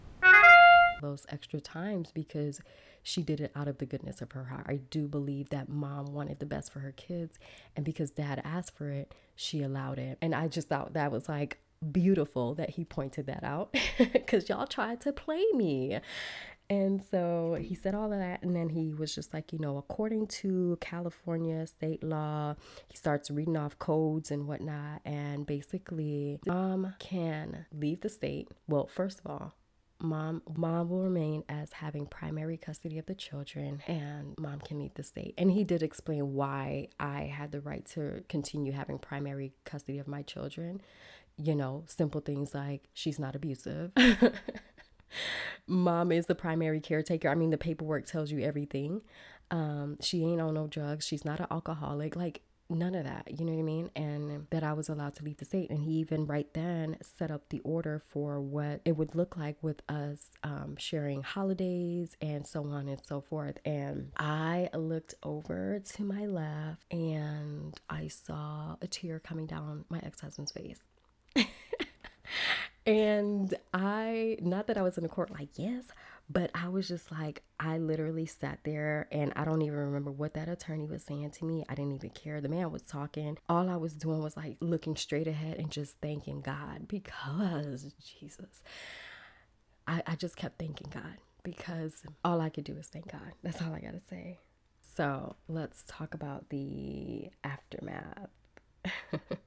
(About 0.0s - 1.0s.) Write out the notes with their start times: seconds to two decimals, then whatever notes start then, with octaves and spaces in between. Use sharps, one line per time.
0.23 F#4
0.33 G#4
0.43 F5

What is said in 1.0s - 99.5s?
those extra times because she did it out of the goodness of her heart. I do believe that mom wanted the best for her kids. And because dad asked for it, she allowed it. And I just thought that was like, beautiful that he pointed that out because y'all tried to play me and so he said all of that. And then he was just like, you know, according to California state law, he starts reading off codes and whatnot. And basically, mom can leave the state. Well, first of all, mom mom will remain as having primary custody of the children and mom can leave the state and he did explain why i had the right to continue having primary custody of my children you know simple things like she's not abusive mom is the primary caretaker. I mean the paperwork tells you everything. Um, she ain't on no drugs. She's not an alcoholic. Like none of that. You know what i mean? And that i was allowed to leave the state. And he even right then set up the order for what it would look like with us um, sharing holidays and so on and so forth. And i looked over to my left and i saw a tear coming down my ex-husband's face and I, not that I was in the court like, yes, but I was just like, I literally sat there and I don't even remember what that attorney was saying to me. I didn't even care. The man was talking. All I was doing was like looking straight ahead and just thanking God because Jesus. I, I just kept thanking God because all I could do is thank God. That's all I got to say. So let's talk about the aftermath.